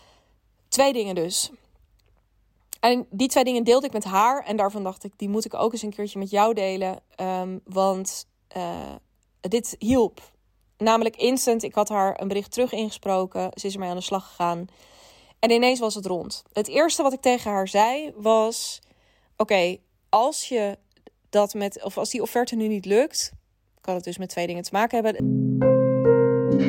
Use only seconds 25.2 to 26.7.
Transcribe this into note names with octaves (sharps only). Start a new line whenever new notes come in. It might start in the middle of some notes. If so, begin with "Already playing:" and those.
Already playing: C3 E3 G#3
C5
A#4
C#3 G3 C4